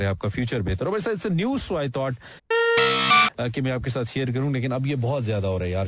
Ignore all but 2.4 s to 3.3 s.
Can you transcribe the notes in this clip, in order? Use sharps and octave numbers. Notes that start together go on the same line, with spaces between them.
A#4
C2 E5
A3 F#5 D6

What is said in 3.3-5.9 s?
कि मैं आपके साथ शेयर करूँ, लेकिन अब ये बहुत ज़्यादा हो रहा है यार।